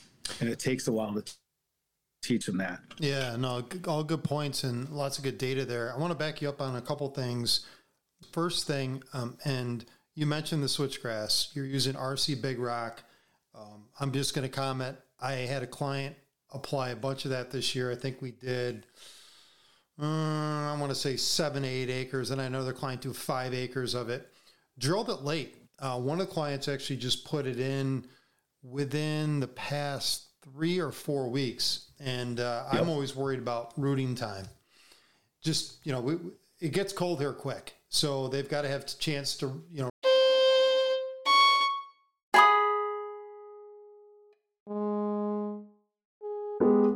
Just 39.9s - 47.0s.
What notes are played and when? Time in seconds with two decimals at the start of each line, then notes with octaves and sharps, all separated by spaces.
40.04 C5
41.26 C#6
42.34 G#4 B5 D#6
44.69 G#3
46.22 G#4
46.60 G#3 B3 G4